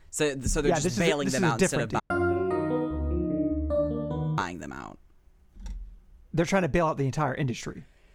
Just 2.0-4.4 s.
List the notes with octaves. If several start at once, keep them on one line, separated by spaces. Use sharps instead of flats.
F#2 F4 F5
F#3
D#3 D#4 D#5
B3
D2
F3
D3
D2
D#2 D4 D5
A#3
D#3 B3 B4